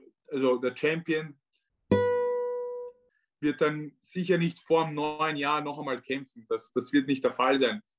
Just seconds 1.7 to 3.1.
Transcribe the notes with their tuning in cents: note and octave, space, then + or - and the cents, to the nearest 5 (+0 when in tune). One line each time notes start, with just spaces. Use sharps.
B4 -15